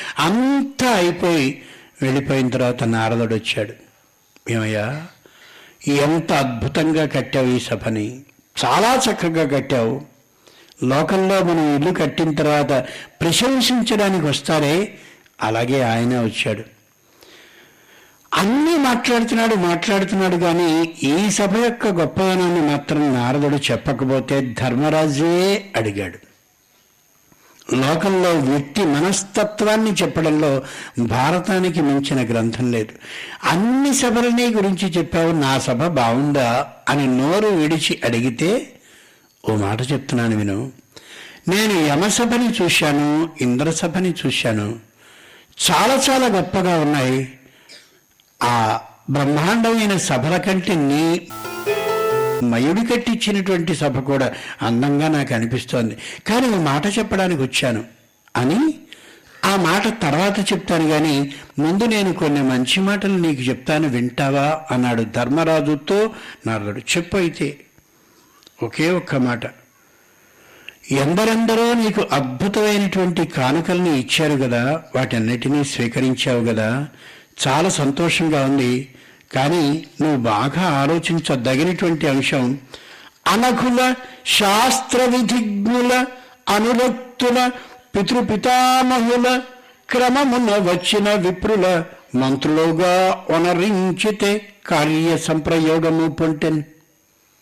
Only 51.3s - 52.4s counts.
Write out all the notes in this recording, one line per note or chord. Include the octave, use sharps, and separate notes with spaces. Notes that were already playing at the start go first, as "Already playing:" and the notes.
Already playing: A2
F4 F5
F3 A3 C4 G#4 G#5
A4 A5
C3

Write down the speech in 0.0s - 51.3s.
అంతా అయిపోయి వెళ్ళిపోయిన తర్వాత నారదుడు వచ్చాడు. ఏమయ్యా ఎంత అద్భుతంగా కట్టావు ఈ సభని. చాలా చక్కగా కట్టావు. లోకంలో మనం ఇల్లు కట్టిన తర్వాత ప్రశంసించడానికి వస్తారే? అలాగే ఆయన వచ్చాడు. అన్నీ మాట్లాడుతున్నాడు మాట్లాడుతున్నాడు కానీ ఈ సభ యొక్క గొప్పదనాన్ని మాత్రం నారదుడు చెప్పకపోతే ధర్మరాజే అడిగాడు. లోకంలో వ్యక్తి మనస్తత్వాన్ని చెప్పడంలో భారతానికి మించిన గ్రంథం లేదు. అన్ని సభలని గురించి చెప్పావు నా సభ బాగుందా అని నోరు విడిచి అడిగితే ఓ మాట చెప్తున్నాను విను. నేను యమసభని చూశాను ఇంద్రసభని చూశాను. చాలా చాలా గొప్పగా ఉన్నాయి. ఆ బ్రహ్మాండమైన సభల కంటే నీ